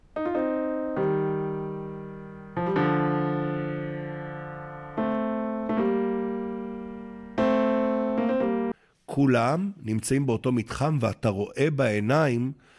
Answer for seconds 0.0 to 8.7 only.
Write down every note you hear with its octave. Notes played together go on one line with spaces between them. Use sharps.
D#4
F4
C4 D#4
D#3 G3
F3
G3
D3 F3
A3 C4
A3
G3 A#3
A3 C4
A#3
C4
G3 A#3